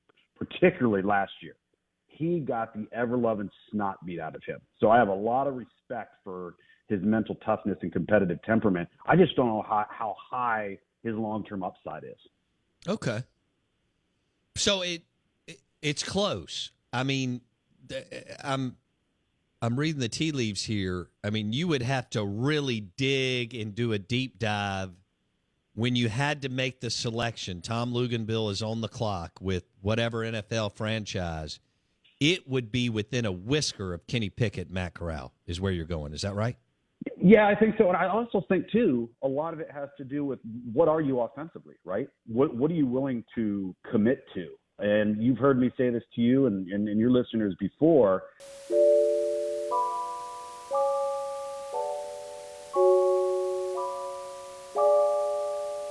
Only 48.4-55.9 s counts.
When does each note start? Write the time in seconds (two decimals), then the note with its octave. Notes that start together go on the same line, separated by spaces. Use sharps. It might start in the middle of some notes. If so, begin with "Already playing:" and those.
Already playing: C#5
48.70 F4 A4 D5
49.70 B4 F5 B5 D6
50.71 C#5 G#5 D6
51.73 G#4 B4 D5 F#5 A5
52.74 F#4 C#5 G#5 C#6
53.74 C#5 F5 B5 D6
54.75 G#4 D5 F5 G#5 D6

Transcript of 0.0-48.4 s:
particularly last year, he got the ever loving snot beat out of him. So I have a lot of respect for his mental toughness and competitive temperament. I just don't know how, how high his long term upside is. Okay. So it, it, it's close. I mean, I'm I'm reading the tea leaves here. I mean, you would have to really dig and do a deep dive when you had to make the selection. Tom Luginbill is on the clock with whatever NFL franchise. It would be within a whisker of Kenny Pickett, Matt Corral, is where you're going. Is that right? Yeah, I think so. And I also think too, a lot of it has to do with what are you offensively, right? What what are you willing to commit to? And you've heard me say this to you and, and, and your listeners before.